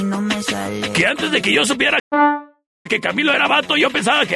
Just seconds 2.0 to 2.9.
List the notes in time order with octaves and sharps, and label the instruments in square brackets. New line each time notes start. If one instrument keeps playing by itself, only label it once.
[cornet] D4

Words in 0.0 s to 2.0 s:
no me sale. Que antes de que yo supiera